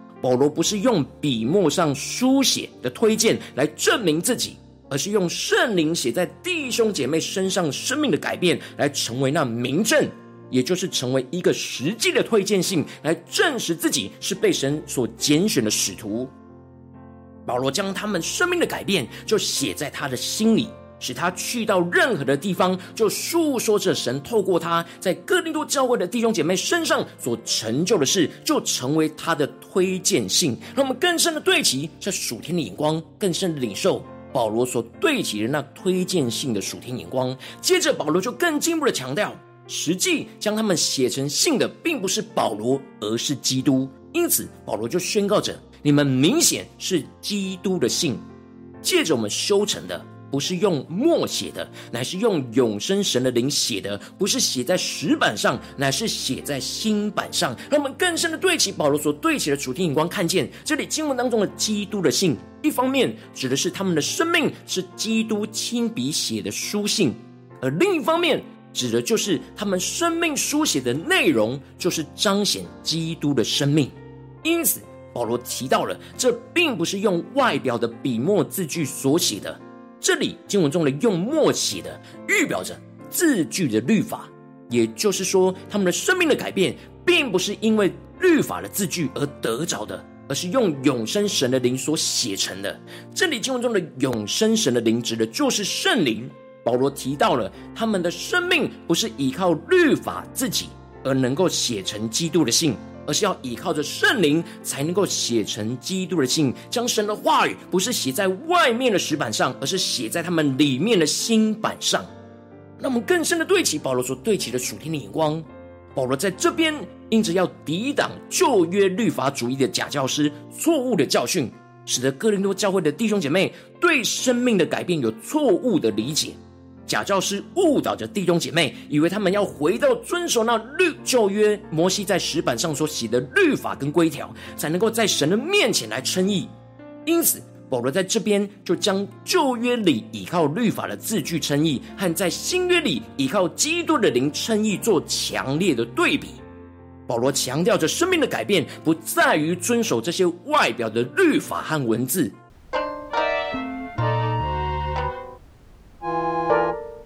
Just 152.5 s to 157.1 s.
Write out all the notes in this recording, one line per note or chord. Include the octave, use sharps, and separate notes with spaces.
D4 D#4 C5
D#4 A#4 D5 E5 F#5
A3 C4 F5
A#2 D#4 F4 A4 D5 A#5
D2 F#4 C5
G3 B3
E3 F4 G#5
A4 A#4 D5